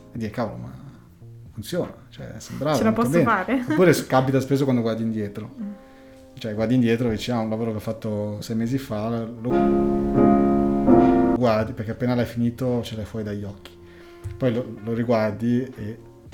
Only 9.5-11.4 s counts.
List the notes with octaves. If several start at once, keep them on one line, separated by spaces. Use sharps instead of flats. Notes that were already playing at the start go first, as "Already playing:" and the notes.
Already playing: C#3 F3 G#3
C#3 F3 G#3
C2 C3 F3 A#3 E4